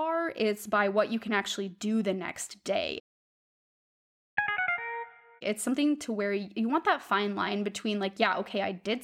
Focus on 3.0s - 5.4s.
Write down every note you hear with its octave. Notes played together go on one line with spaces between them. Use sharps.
G#5
G#4
F#5
F5
A#4